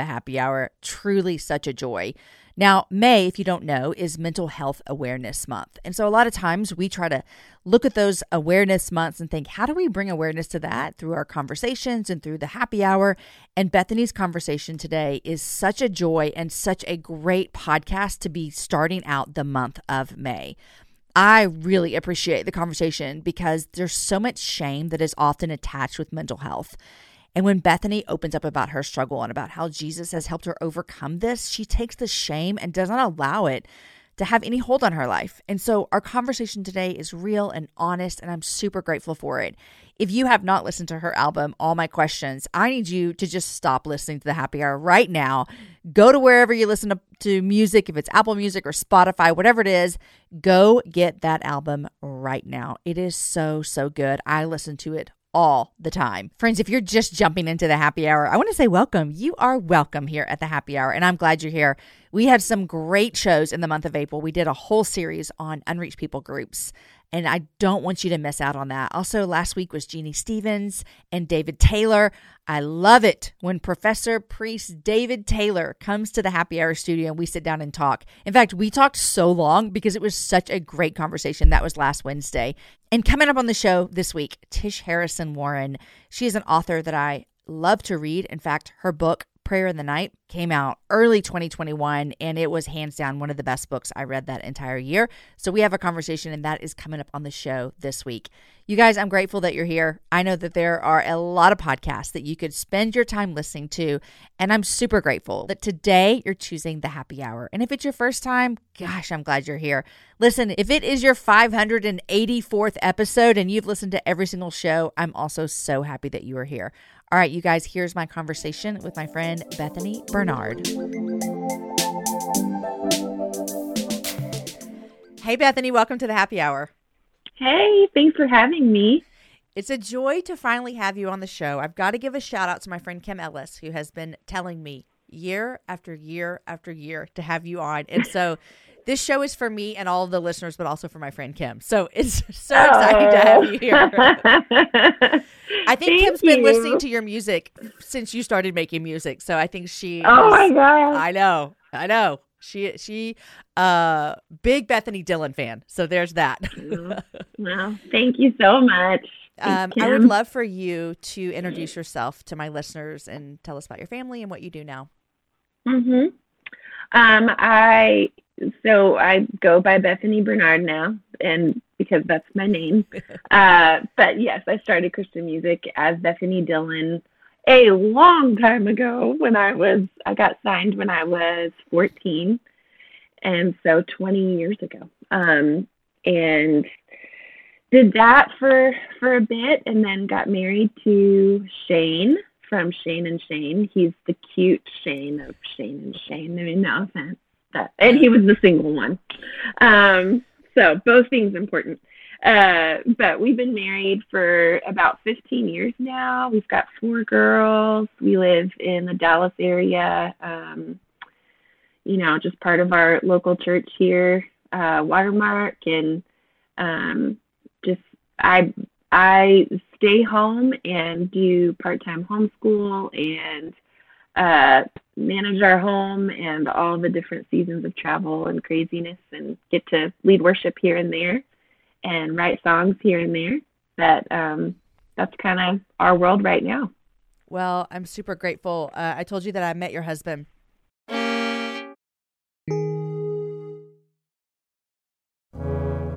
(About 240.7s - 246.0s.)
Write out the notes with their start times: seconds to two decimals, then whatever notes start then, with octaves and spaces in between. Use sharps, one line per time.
240.90 A#3 C#4 G4
242.48 D#3 G#4
245.37 E2 C#3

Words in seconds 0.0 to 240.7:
the happy hour. Truly such a joy. Now, May, if you don't know, is Mental Health Awareness Month. And so a lot of times we try to look at those awareness months and think, how do we bring awareness to that through our conversations and through the happy hour? And Bethany's conversation today is such a joy and such a great podcast to be starting out the month of May. I really appreciate the conversation because there's so much shame that is often attached with mental health. And when Bethany opens up about her struggle and about how Jesus has helped her overcome this, she takes the shame and does not allow it to have any hold on her life. And so our conversation today is real and honest, and I'm super grateful for it. If you have not listened to her album, All My Questions, I need you to just stop listening to the happy hour right now. Go to wherever you listen to, to music, if it's Apple Music or Spotify, whatever it is, go get that album right now. It is so, so good. I listen to it all the time. Friends, if you're just jumping into the happy hour, I want to say welcome. You are welcome here at the happy hour, and I'm glad you're here. We had some great shows in the month of April. We did a whole series on unreached people groups and I don't want you to miss out on that. Also, last week was Jeannie Stevens and David Taylor. I love it when Professor Priest David Taylor comes to the Happy Hour studio and we sit down and talk. In fact, we talked so long because it was such a great conversation. That was last Wednesday. And coming up on the show this week, Tish Harrison Warren. She is an author that I love to read. In fact, her book, Prayer in the Night came out early 2021 and it was hands down one of the best books I read that entire year. So we have a conversation and that is coming up on the show this week. You guys, I'm grateful that you're here. I know that there are a lot of podcasts that you could spend your time listening to and I'm super grateful that today you're choosing the happy hour. And if it's your first time, gosh, I'm glad you're here. Listen, if it is your 584th episode and you've listened to every single show, I'm also so happy that you are here. All right, you guys, here's my conversation with my friend Bethany Barnard. Hey, Bethany, welcome to the happy hour. Hey, thanks for having me. It's a joy to finally have you on the show. I've got to give a shout out to my friend Kim Ellis, who has been telling me year after year after year to have you on. And so this show is for me and all of the listeners, but also for my friend Kim. So it's so oh. exciting to have you here. I think Thank Kim's you. been listening to your music since you started making music. So I think she. Oh my god! I know, I know. She she uh big Bethany Dillon fan. So there's that. well, thank you so much. Um, I would love for you to introduce yourself to my listeners and tell us about your family and what you do now. Mhm. Um, I so I go by Bethany Barnard now, and because that's my name. uh, but yes, I started Christian music as Bethany Dillon a long time ago when I was I got signed when I was 14, and so 20 years ago. Um, and did that for for a bit, and then got married to Shane from Shane and Shane. He's the cute Shane of Shane and Shane. I mean, no offense that, and he was the single one. Um, so both things important. Uh, but we've been married for about 15 years now. We've got four girls. We live in the Dallas area. Um, you know, just part of our local church here, uh, Watermark, and um, just I I stay home and do part time homeschool and uh, manage our home and all the different seasons of travel and craziness and get to lead worship here and there and write songs here and there. That um, that's kind of our world right now. Well i'm super grateful. Uh, i told you that i met your husband